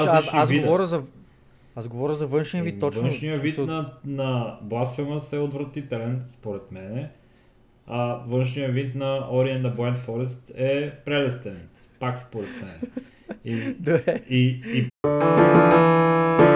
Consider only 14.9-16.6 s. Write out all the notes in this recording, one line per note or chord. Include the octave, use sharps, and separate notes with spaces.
D3
E3
D3 F3
D3 F3
E3
D3 F3